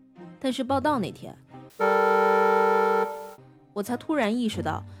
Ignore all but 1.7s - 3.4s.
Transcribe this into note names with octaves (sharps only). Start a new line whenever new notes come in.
G3 A4 A#4